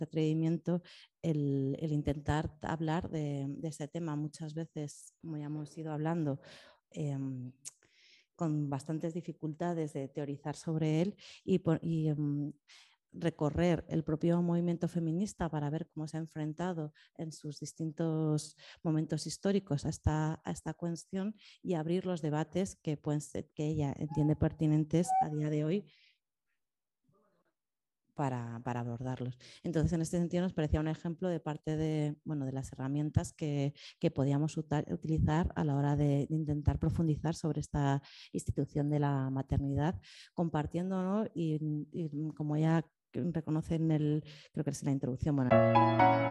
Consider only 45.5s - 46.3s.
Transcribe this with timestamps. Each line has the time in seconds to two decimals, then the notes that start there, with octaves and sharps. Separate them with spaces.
45.51 A#2 C#5 E5
45.75 E4 G#5 B5
45.99 C#4 F#5 A#5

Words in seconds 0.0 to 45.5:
atrevimiento el, intentar hablar de, ese tema. Muchas veces, como ya hemos ido hablando, em, con bastantes dificultades de teorizar sobre él y, y em, recorrer el propio movimiento feminista para ver cómo se ha enfrentado en sus distintos momentos históricos a esta, a esta cuestión y abrir los debates que, que ella entiende pertinentes a día de hoy para, abordarlos. Entonces, en este sentido, nos parecía un ejemplo de parte de, bueno, de las herramientas que, podíamos utilizar a la hora de, intentar profundizar sobre esta institución de la maternidad, compartiendo y, y, como ella reconoce en el, creo que es la introducción, bueno,